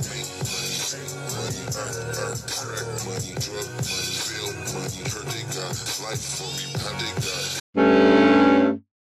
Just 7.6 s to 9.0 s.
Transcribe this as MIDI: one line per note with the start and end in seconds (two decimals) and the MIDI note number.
7.77 8.70 43
7.77 8.70 57
7.77 8.70 61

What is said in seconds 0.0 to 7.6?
Money, take money, earn, money. Heard they got life for me, how they got